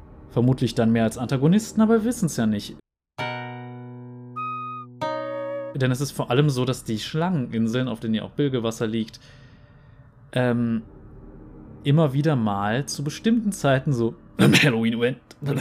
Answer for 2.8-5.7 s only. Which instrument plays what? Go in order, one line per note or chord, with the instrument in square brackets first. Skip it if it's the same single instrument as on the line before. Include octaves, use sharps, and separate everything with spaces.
[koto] B2 A#4 F#5
[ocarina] D#6
[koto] D#4 [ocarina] C#5